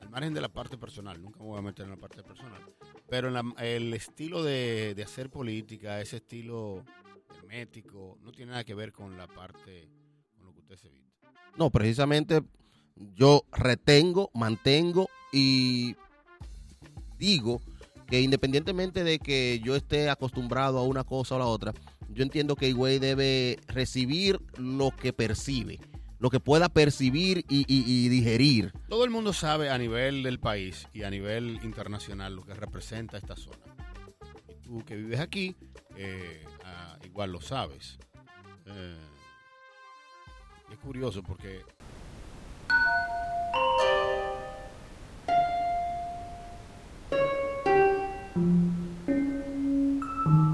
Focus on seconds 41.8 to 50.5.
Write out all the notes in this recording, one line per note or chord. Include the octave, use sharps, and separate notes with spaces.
A#5 F#6
F5
C5 A#5 C6
G4 D5 D#5
F5
C#5
G4
F3
C#4
E6
D#3